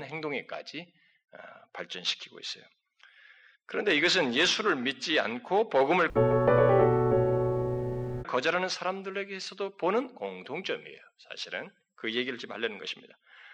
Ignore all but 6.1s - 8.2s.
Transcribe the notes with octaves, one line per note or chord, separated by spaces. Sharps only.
B2 A4 C#5
A4 C#5
B2 B4 D5
A4 C#5
G4 B4
B2 F#4 A4
B2 A4 C#5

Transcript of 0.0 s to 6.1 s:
행동에까지 어, 발전시키고 있어요. 그런데 이것은 예수를 믿지 않고 복음을